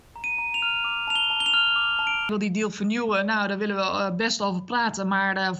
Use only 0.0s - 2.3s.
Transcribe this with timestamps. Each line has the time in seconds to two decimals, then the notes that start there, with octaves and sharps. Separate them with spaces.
0.16 A#5
0.24 D#7
0.38 A#5
0.54 F7
0.62 F6
0.84 D6
1.08 A5 F7
1.15 G7
1.30 A5
1.40 G7
1.46 F7
1.54 F6
1.76 D6
1.99 A5
2.07 D7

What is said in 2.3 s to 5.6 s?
wil die deal vernieuwen. Nou, daar willen we best over praten. Maar